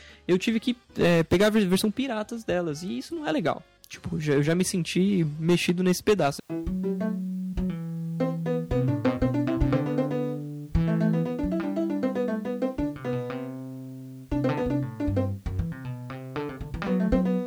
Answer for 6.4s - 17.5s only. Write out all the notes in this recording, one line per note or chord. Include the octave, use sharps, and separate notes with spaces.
E3
F#3
G3
A3
F#3
E3
C4
B3
C3 B3
A2 D4
B2 C4
B2 C4
D4
C3 E4
C3 D4
D3 C4
B3
C4
B3
E3
A3
A3
B3
B3
D4
F#3
E4
G3 D4
E4
D4
C4
B3
A3
B3
C4
D3 D4
C3
B3
B2
C3
C3 D4
C4
D3
B3
C3 D4
A2
D4
G2
C4
F#2
E3
C3
B2
C3
D3
C3
D3
E3
G3
F#3 B3
A3
F#3 C4
B3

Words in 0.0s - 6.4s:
eu tive que é, pegar a versão piratas delas, e isso não é legal. Tipo, já, eu já me senti mexido nesse pedaço.